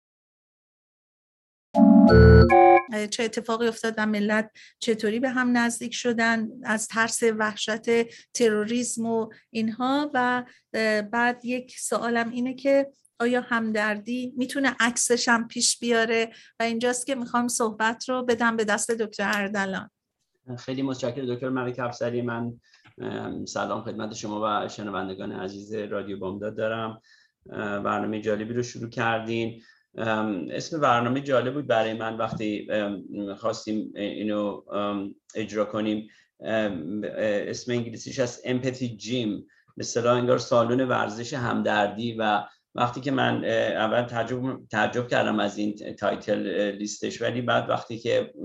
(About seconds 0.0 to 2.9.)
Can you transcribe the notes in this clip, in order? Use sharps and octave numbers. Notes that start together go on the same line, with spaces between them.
G3 A3 A#3 C#4
D#2 A#2 F3 A4 F#6
F4 C#5 F#5 G5